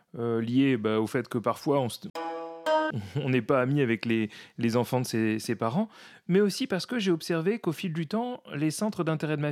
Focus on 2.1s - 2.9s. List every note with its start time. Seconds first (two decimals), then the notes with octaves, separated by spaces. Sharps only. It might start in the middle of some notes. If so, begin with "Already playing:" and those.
2.15 E3
2.66 D#4